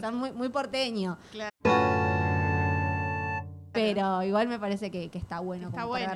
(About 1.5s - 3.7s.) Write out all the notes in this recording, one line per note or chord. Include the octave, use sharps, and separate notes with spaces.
F#2 A2 D3 C#4 F4 F#4 B4 A5